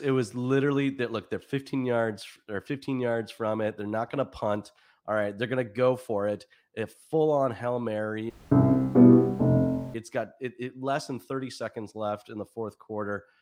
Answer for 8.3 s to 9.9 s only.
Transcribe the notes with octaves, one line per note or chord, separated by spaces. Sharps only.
C2
B2 G3 B3 E4
F1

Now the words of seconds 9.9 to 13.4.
It's got it, it, less than 30 seconds left in the fourth quarter.